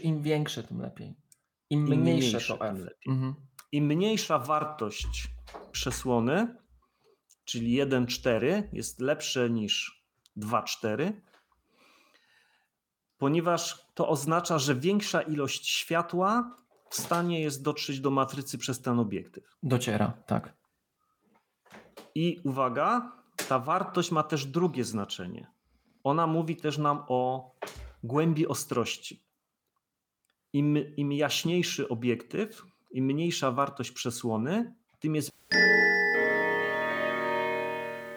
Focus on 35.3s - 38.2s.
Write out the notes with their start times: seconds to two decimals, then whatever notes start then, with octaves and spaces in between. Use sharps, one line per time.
35.52 F#3 A#3 C4 G#4 A4 A6 B6
36.14 F#2 A#2 D#3 D#4 G#4
36.89 D5 C#7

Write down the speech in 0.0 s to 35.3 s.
im większe tym lepiej? Im, Im mniejsze, mniejsze, to F. Lepiej. Mhm. Im mniejsza wartość przesłony, czyli 1.4 jest lepsze niż 2.4, ponieważ to oznacza, że większa ilość światła w stanie jest dotrzeć do matrycy przez ten obiektyw. Dociera, tak. I uwaga, ta wartość ma też drugie znaczenie. Ona mówi też nam o głębi ostrości. Im, im jaśniejszy obiektyw, im mniejsza wartość przesłony, tym jest